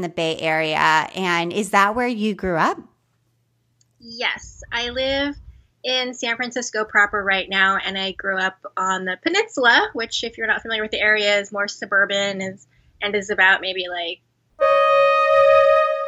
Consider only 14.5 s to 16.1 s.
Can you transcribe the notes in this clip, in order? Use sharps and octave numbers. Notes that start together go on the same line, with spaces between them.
C#5 D#5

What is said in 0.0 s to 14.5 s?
the Bay Area, and is that where you grew up? Yes, I live in San Francisco proper right now, and I grew up on the peninsula, which, if you're not familiar with the area, is more suburban is, and is about maybe like